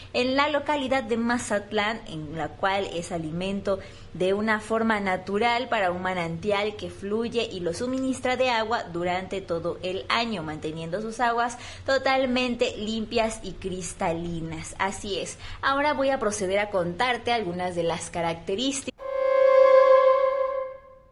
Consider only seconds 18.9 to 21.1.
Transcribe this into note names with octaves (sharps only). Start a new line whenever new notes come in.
C5 C#5